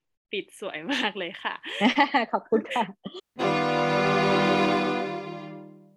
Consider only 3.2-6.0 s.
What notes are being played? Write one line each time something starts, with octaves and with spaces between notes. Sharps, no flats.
D#3 G3 B3 F4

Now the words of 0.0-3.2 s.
ปิดสวยมากเลยค่ะขอบคุณค่ะ